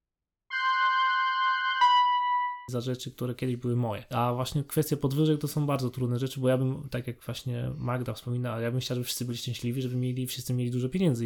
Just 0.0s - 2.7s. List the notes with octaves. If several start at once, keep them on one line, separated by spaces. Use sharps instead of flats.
C6 F#6 G6
B5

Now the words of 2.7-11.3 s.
za rzeczy, które kiedyś były moje. A właśnie kwestie podwyżek to są bardzo trudne rzeczy, bo ja bym, tak jak właśnie Magda wspominała, ja bym chciał, żeby wszyscy byli szczęśliwi, żeby mieli, wszyscy mieli dużo pieniędzy